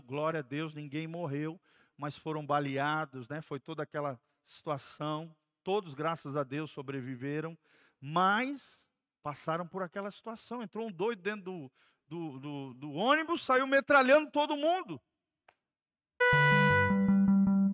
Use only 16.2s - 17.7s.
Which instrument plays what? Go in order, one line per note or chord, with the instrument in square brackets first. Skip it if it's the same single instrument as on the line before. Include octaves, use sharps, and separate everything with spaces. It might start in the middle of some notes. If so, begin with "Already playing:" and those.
Already playing: [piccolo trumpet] B4
[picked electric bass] D3
G3
G2
G3
G3
G3
G3